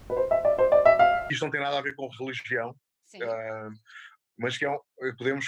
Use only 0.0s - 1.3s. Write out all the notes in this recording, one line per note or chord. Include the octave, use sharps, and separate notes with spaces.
B4
C5
E5
D5
C5
D5
E5
F5